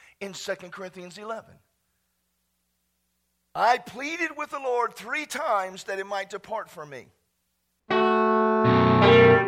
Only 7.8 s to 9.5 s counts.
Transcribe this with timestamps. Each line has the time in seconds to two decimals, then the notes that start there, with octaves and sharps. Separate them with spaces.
7.90 A3 F#4
8.65 F#2 B2
9.02 G3 A#4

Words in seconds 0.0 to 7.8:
In 2 Corinthians 11. I pleaded with the Lord three times that it might depart from me.